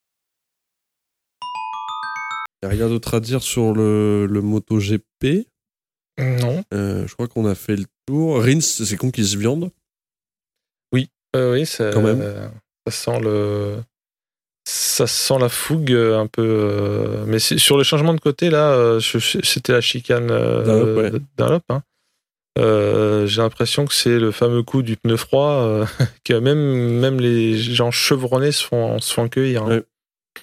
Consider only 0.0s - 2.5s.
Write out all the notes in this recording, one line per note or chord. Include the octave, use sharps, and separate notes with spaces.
B5
A5
D6
D#6
G6
C#7
E6